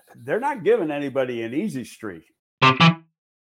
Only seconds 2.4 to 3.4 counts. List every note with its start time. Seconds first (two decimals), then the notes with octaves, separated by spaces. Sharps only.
2.62 C3
2.81 E3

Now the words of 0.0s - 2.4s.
they're not giving anybody an easy streak